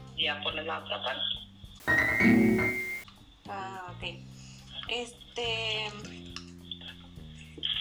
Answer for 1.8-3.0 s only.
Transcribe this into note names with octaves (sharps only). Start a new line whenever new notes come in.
A#6
B6
C7
B1 A2 F#3 C#7
C7